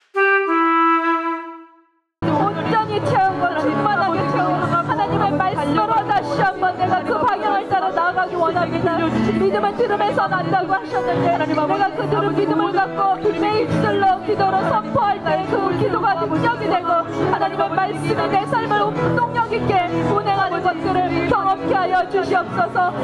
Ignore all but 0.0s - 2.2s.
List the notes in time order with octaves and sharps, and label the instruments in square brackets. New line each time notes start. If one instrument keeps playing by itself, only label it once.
[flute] G4
E4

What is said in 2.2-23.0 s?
온전히 채우고 충만하게 채우고 하나님의 말씀으로 다시 한번 내가 그 방향을 따라 나아가기 원합니다. 믿음은 들음에서 난다고 하셨는데 내가 그 들은 믿음을 갖고 내 입술로 기도로 선포할 때 그 기도가 능력이 되고 하나님의 말씀이 내 삶을 운동력 있게 운행하는 것들을 경험케 하여 주시옵소서.